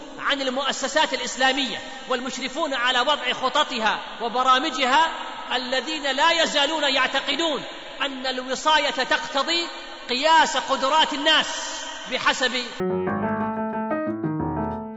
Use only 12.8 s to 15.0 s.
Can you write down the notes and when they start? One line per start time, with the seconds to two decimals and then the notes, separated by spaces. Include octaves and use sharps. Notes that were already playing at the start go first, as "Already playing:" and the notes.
Already playing: F#3
12.90 F#2
13.07 G#1
13.22 A3
13.40 A3
13.57 A3
13.73 A3
13.91 D#4
14.07 A2
14.24 D#3
14.40 E1
14.56 A3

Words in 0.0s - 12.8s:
عن المؤسسات الإسلامية والمشرفون على وضع خططها وبرامجها الذين لا يزالون يعتقدون أن الوصاية تقتضي قياس قدرات الناس بحسب